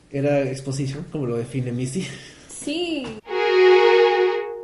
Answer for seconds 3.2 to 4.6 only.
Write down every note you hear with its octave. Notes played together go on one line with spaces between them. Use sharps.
F#4 G#4 A#4